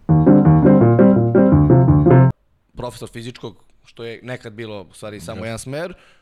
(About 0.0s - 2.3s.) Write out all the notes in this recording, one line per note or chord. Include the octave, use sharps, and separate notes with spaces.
D#2
D3 G3 C4
D#2
D3 G3 C4
A#2
G3 C4
A#2
G3 C4
D2
C3 F3
D2
C3 F3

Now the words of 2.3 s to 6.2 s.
profesor fizičkog, što je nekad bilo u stvari samo jedan smer,